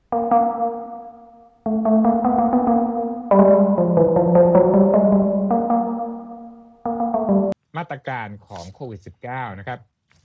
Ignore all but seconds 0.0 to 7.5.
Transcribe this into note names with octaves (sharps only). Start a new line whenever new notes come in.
A#3
A#3
A3
A3
A#3
B3
A#3
B3
A#3
G3
G#3
F3
E3
F3
F3
F#3
G3
G#3
G3
A#3
A#3
A#3
A#3
A3
G3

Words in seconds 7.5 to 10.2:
มาตรการของโควิด -19 นะครับ